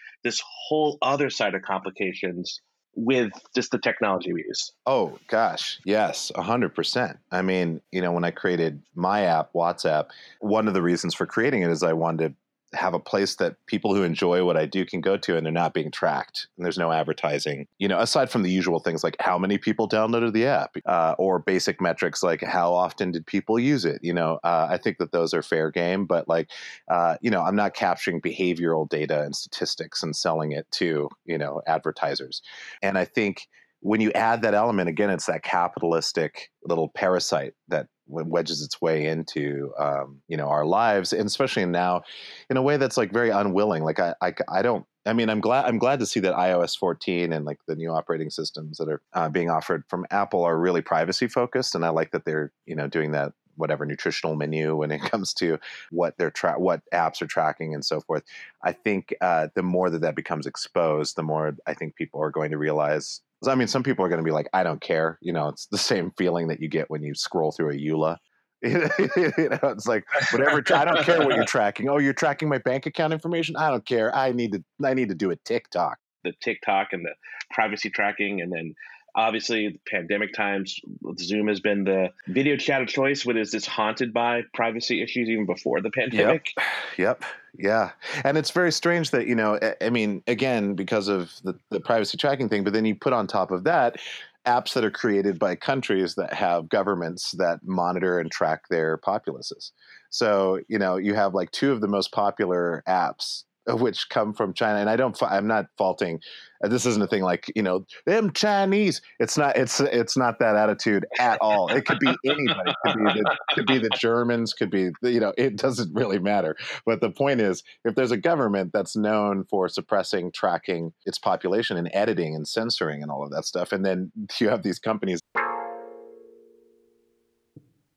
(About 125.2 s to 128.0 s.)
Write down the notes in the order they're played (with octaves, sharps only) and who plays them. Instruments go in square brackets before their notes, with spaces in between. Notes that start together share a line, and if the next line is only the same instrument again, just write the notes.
[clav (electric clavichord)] A#3 F4 G#4 A4 C5 C#5